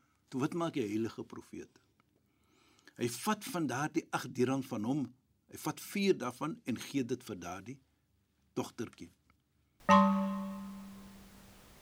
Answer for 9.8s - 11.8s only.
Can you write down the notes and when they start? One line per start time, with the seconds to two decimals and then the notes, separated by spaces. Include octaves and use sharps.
9.89 G3 A5 C6 C#6